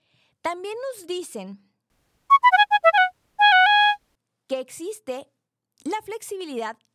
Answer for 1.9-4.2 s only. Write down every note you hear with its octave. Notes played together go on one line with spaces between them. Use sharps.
C#6
B5
F#5
G#5
G#5
E5
G#5
F#5
G#5
F#5
G#5